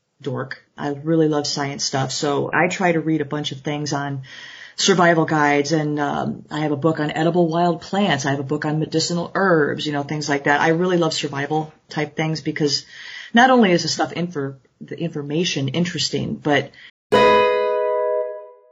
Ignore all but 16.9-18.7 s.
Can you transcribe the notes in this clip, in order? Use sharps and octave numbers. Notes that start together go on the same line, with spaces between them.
G#4 B4 D#5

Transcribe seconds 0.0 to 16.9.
dork. I really love science stuff. So I try to read a bunch of things on survival guides and um, I have a book on edible wild plants. I have a book on medicinal herbs, you know, things like that. I really love survival type things because not only is the stuff infor- the information interesting, but